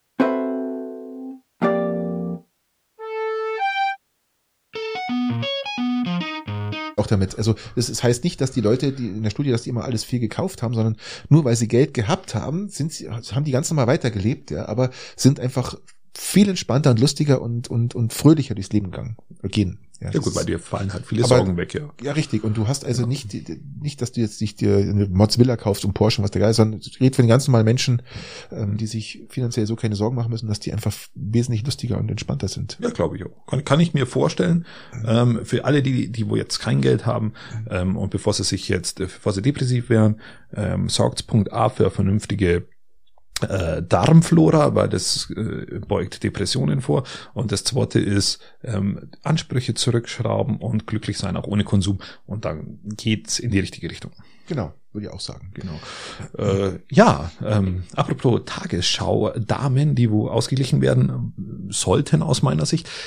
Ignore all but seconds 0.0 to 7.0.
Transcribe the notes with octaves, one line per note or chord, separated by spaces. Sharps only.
C4 F#4 A4 B4 C5 E5
F2 A#3 G4 D5
A4
G5
A4
F#5
B3
A#2
C#5
G#5
B3
F3
D#4
G#2
D#4